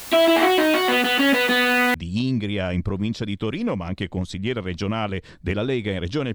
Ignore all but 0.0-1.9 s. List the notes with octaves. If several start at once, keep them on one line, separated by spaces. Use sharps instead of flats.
E4
E4
G#4
F#4
D#4
F#4
B3
B3
C#4
B3
B3